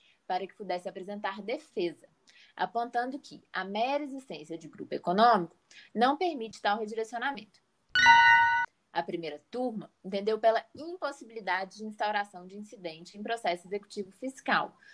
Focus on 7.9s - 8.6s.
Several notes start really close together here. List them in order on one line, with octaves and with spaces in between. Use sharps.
F#6 A#6 B6 A#5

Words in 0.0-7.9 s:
para que pudesse apresentar defesa, apontando que a mera existência de grupo econômico não permite tal redirecionamento.